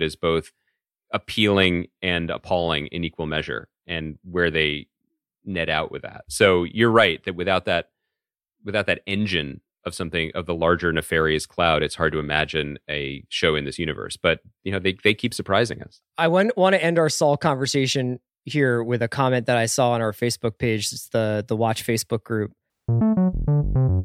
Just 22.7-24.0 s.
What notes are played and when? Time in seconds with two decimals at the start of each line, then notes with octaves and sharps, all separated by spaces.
22.88 A#2
23.01 A3
23.17 F#3
23.33 E1
23.48 D3
23.63 G1
23.75 C3
23.89 F#2